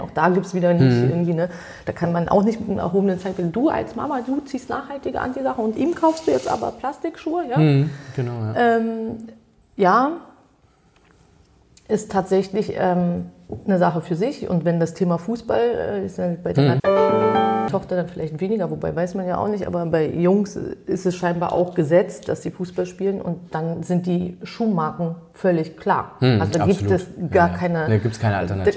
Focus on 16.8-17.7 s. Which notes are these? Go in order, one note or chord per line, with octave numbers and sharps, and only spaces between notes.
G3 D5
A4
A2 A4
A4
A2 G5